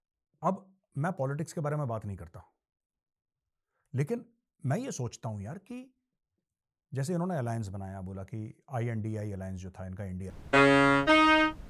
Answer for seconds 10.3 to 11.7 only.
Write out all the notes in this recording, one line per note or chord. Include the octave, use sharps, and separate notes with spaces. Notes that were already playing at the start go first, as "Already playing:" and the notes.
C#3
D#4